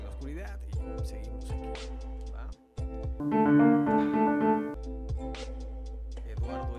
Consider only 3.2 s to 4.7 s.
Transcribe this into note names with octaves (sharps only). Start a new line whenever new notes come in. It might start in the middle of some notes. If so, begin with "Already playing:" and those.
Already playing: D3
A3
D3
A#3
A3 D4
A3
D4
A3